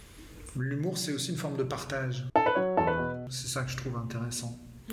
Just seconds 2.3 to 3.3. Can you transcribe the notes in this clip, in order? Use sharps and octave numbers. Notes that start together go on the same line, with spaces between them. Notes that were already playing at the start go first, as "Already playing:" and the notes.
A4
B4
F#3 C#5
E2 A4
B4
B2